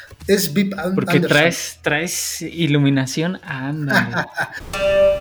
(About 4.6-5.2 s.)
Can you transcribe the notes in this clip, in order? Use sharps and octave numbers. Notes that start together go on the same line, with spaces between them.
G3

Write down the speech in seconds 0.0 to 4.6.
Es Vip Anderson. Porque traes, traes iluminación, anda.